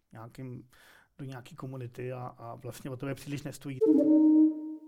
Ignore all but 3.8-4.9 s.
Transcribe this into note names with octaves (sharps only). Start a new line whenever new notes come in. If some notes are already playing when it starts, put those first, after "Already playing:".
A4
D#4
C#4
D5
D#4